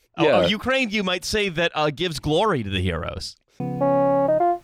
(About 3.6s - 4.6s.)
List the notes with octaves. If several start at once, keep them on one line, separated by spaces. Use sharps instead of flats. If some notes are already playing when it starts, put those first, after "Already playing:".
Already playing: C#3 F3 B3
C#4
D#4
F4